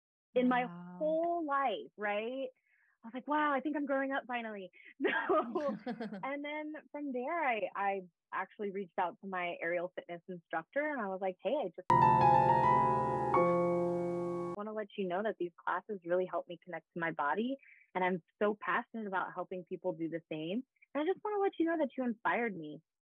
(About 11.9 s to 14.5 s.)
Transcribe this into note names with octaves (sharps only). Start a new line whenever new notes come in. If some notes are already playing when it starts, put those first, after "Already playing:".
Already playing: D2 C3 F3 A#5 B5
A5
G#5
A5
A#5
B5
F3 C#6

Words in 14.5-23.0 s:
want to let you know that these classes really help me connect to my body. And I'm so passionate about helping people do the same. And I just want to let you know that you inspired me.